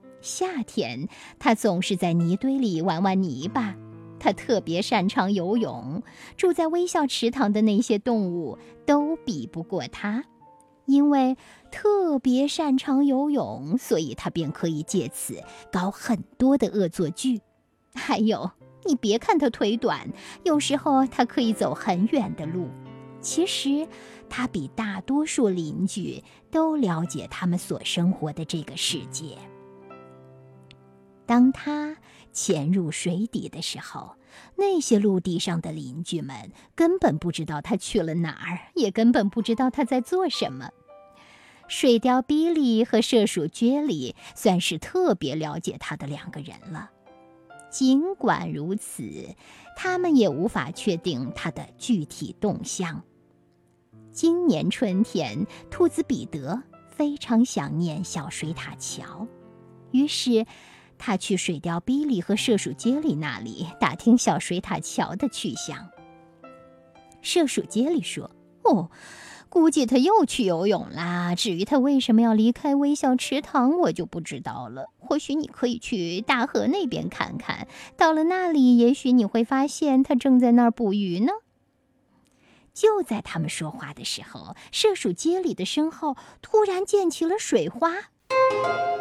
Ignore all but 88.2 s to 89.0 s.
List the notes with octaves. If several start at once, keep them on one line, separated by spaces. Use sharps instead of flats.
C5
G#4
F5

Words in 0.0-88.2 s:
夏天，他总是在泥堆里玩玩泥巴。他特别擅长游泳，住在微笑池塘的那些动物都比不过他。因为特别擅长游泳，所以他便可以借此搞很多的恶作剧。还有。你别看它腿短，有时候它可以走很远的路。其实，它比大多数邻居都了解他们所生活的这个世界。当它潜入水底的时候，那些陆地上的邻居们根本不知道它去了哪儿，也根本不知道它在做什么。水貂比利和麝鼠撅里算是特别了解它的两个人了。尽管如此，他们也无法确定它的具体动向。今年春天，兔子彼得非常想念小水獭桥，于是他去水貂比利和射鼠杰里那里打听小水獭桥的去向。射鼠杰里说：“哦。”估计他又去游泳啦。至于他为什么要离开微笑池塘，我就不知道了。或许你可以去大河那边看看。到了那里，也许你会发现他正在那儿捕鱼呢。就在他们说话的时候，射鼠街里的身后突然溅起了水花。